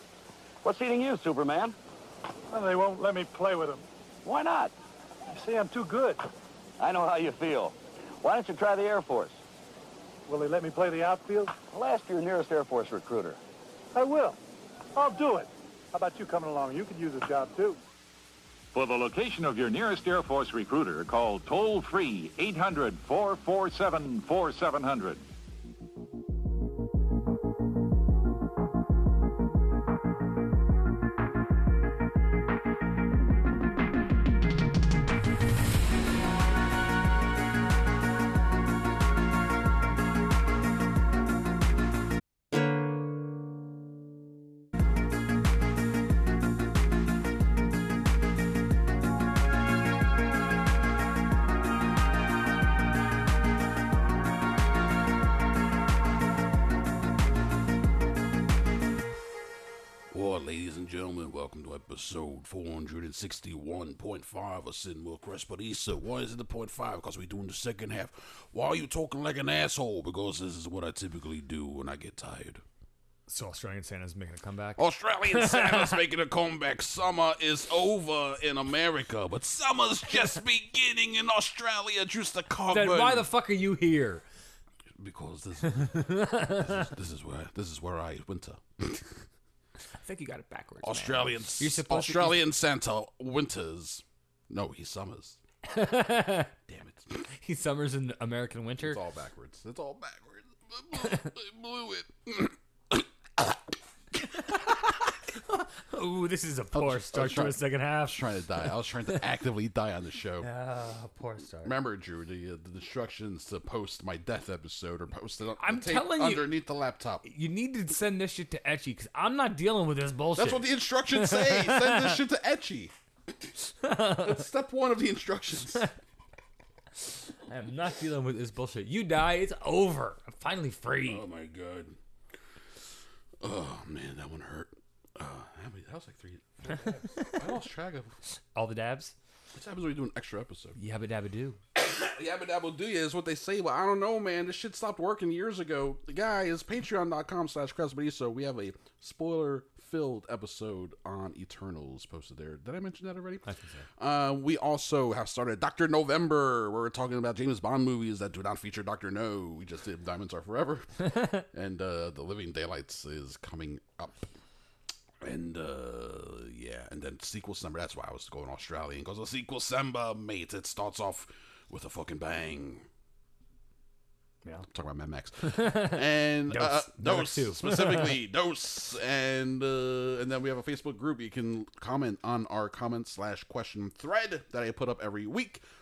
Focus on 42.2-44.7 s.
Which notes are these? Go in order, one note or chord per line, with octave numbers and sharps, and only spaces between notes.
D3 A#3 B4 C#5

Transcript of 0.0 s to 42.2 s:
What's eating you, Superman? Well, they won't let me play with them. Why not? You see, I'm too good. I know how you feel. Why don't you try the Air Force? Will they let me play the outfield? Well, ask your nearest Air Force recruiter. I will. I'll do it. How about you coming along? You could use a job, too. For the location of your nearest Air Force recruiter, call toll-free 800-447-4700.